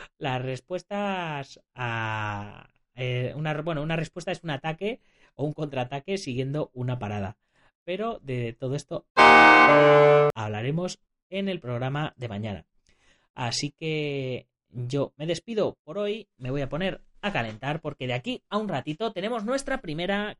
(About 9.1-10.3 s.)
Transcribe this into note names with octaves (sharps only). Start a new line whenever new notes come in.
D#2 A#2 D#4 G4 C5 F#5
D3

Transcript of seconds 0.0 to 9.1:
las respuestas a... Eh, una, bueno, una respuesta es un ataque o un contraataque siguiendo una parada. Pero de todo esto